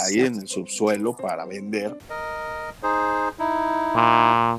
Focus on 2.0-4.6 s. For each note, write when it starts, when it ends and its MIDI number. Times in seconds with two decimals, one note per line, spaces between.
2.10 2.70 70
2.10 2.70 75
2.83 3.29 63
2.83 3.29 68
2.83 3.29 72
3.39 4.33 63
3.39 4.33 64
3.96 4.53 46